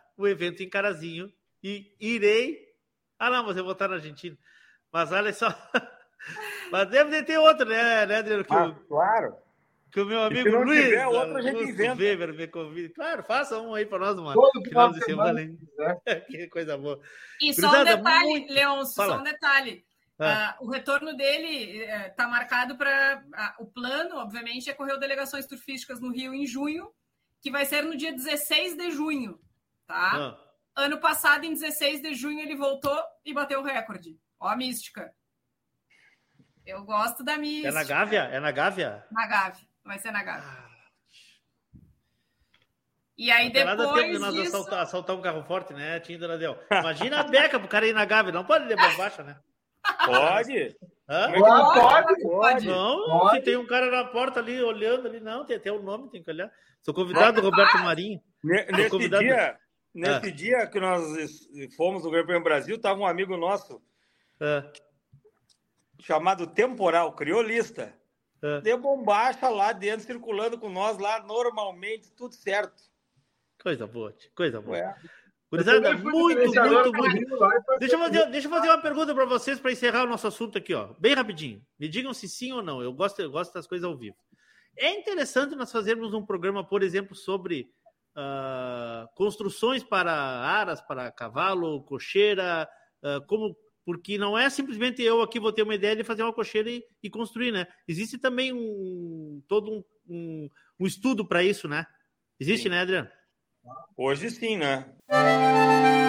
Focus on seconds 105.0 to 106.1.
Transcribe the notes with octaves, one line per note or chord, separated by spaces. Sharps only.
D3 C4 D5
E5
G5
A5
A5
G5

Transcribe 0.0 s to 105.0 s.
o evento em Carazinho e irei. Ah, não, mas eu vou estar na Argentina. Mas olha só. mas deve de ter outro, né, né Adriano? Que, Ah, o, claro. que o meu se amigo não Luiz. tiver outro, a gente inventa. Weber me convida. Claro, faça um aí para nós, mano. Todo Final de semana, hein? que coisa boa. E só um detalhe, muito- Leôncio, só um detalhe. Ah. Ah, o retorno dele está marcado para. o plano, obviamente, é correr o delegações turfísticas no Rio em junho. que vai ser no dia 16 de junho, tá? Ah. Ano passado, em 16 de junho, ele voltou e bateu o recorde. Ó a mística. Eu gosto da mística. É na Gávea? É na Gávea? Na Gávea. Vai ser na Gávea. Ah. E aí depois. Nada tempo de nós disso... assaltar, assaltar, um carro forte, né, Tinho Donadel? Imagina a beca pro cara ir na Gávea. Não pode levar baixa, né? Pode. Hã? Pode, pode, pode. Não, pode. se tem um cara na porta ali olhando ali, não, tem até o nome, tem que olhar. Sou convidado do Roberto Marinho. Nesse convidado... dia, nesse ah. dia que nós fomos no Grande Brasil, estava um amigo nosso ah. chamado Temporal, criolista. Ah. Deu bombacha lá dentro, circulando com nós lá normalmente, tudo certo. Coisa boa, coisa boa. É. Gurizada, muito, muito, muito. Deixa eu, fazer, deixa eu fazer uma pergunta para vocês para encerrar o nosso assunto aqui, ó. Bem rapidinho. Me digam se sim ou não. Eu gosto, eu gosto das coisas ao vivo. É interessante nós fazermos um programa, por exemplo, sobre uh, construções para aras, para cavalo, cocheira, uh, como porque não é simplesmente eu aqui vou ter uma ideia de fazer uma cocheira e, e construir, né? Existe também um todo um, um, um estudo para isso, né? Existe, sim. né, Adriano? Hoje sim, né?